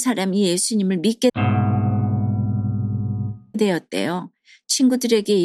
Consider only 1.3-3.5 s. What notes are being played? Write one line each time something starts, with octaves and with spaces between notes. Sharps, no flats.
C2 G#2 B2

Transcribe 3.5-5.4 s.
되었대요. 친구들에게